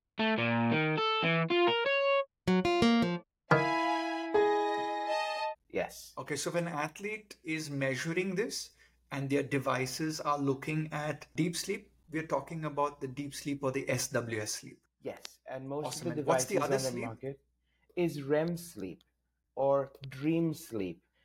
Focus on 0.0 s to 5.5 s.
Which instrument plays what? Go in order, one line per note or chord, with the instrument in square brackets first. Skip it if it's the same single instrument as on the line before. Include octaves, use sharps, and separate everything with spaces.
[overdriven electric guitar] A3
A#2
D#3
A4
E3
F4
A#4
C#5
[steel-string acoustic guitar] F#3
F4
A#3
F3
[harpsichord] D#3 [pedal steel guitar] E4 [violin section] F5 G#5 B5
[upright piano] G#4 G#5 [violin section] D#5 A#6
[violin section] D#5 A5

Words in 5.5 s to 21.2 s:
Yes. Okay so when an athlete is measuring this and their devices are looking at deep sleep, we're talking about the deep sleep or the SWS sleep. Yes, and most awesome. of the devices the on the sleep? market is REM sleep or dream sleep.